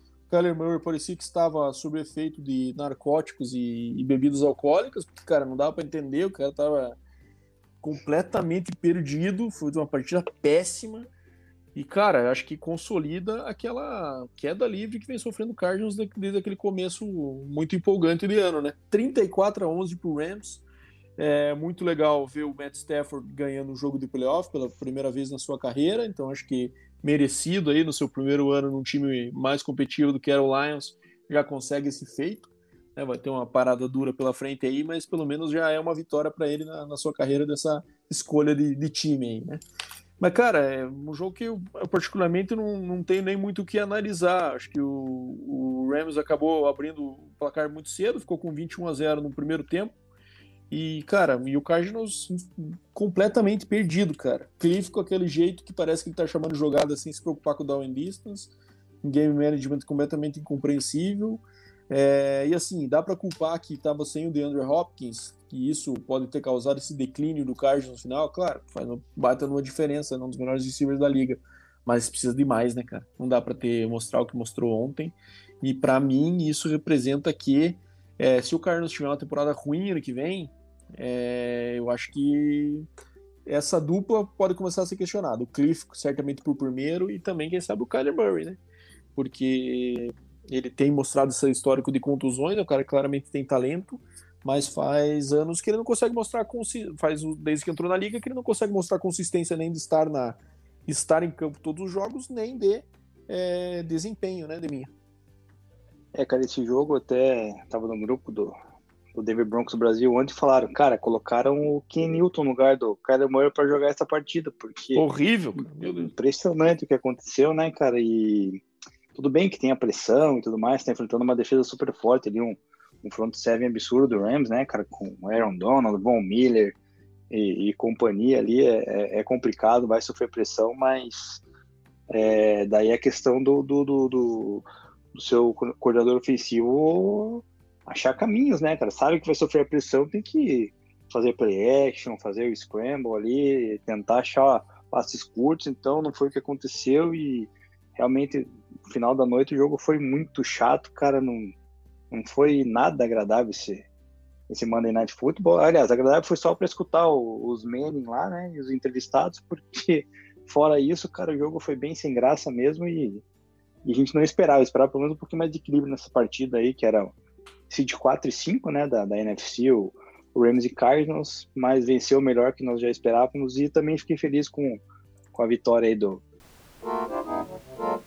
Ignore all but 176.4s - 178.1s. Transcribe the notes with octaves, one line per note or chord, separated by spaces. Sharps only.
A3 A#3 F4 F#4 A4 A#4
D4 E4 F4 G4 C5
D2 G2 B3 D#4 E4 G#4
A2 D3 F#3
C3
F#3 G#3 A#3 F4 A4 A#4